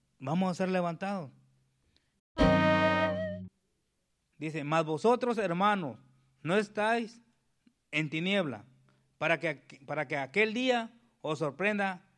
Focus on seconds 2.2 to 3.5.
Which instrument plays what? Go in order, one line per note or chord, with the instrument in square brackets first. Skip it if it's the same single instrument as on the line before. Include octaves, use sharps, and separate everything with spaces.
[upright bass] G2 F#3 [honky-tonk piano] D#3 C4 C#4 [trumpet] D#4 [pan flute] D#5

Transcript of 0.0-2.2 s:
vamos a ser levantados.